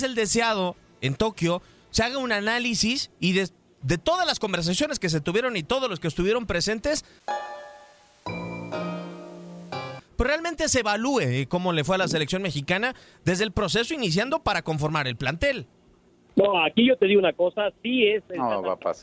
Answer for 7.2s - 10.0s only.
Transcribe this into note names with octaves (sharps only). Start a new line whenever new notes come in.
D5 G#5
A#1 B4 B5 D7
F3 G#3 D4 D#4 A#4
C3 C4 C#4 G4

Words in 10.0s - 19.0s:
pues realmente se evalúe cómo le fue a la selección mexicana desde el proceso iniciando para conformar el plantel. No, aquí yo te digo una cosa, sí es no, va